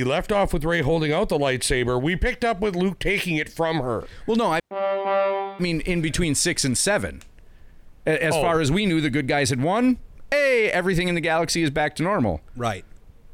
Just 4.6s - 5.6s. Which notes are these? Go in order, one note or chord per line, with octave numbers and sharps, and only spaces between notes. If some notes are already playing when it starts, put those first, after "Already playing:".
G3
G3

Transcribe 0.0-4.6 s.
left off with Rey holding out the lightsaber. We picked up with Luke taking it from her. Well, no, I